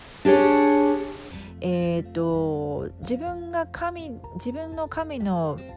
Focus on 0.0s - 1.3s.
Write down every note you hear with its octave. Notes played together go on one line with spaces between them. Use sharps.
D4 G4 G#4 C#5